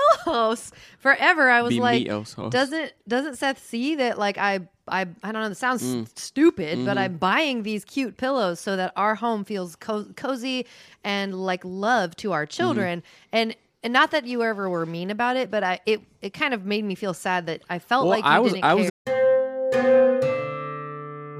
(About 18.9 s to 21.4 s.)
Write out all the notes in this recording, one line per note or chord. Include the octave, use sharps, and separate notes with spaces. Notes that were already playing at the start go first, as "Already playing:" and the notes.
C4
B3 C4
D3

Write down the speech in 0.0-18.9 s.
Ojos. Forever, I was Be like, doesn't doesn't Seth see that? Like, I I I don't know. It sounds Mm. stupid, Mm-hmm. but I'm buying these cute pillows so that our home feels co- cozy and like love to our children. Mm-hmm. And and not that you ever were mean about it, but I it it kind of made me feel sad that I felt Well, like you I was I was